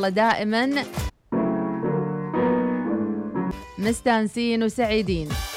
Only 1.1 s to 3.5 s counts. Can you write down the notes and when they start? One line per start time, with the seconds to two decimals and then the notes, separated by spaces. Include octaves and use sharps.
1.32 C#3 F#3 A3 C4 E4
1.83 D3 F#3 A#3
2.33 A#2 F#3 B3 D#4
2.84 G#2 E3 A3 D4
3.34 C#3 F#3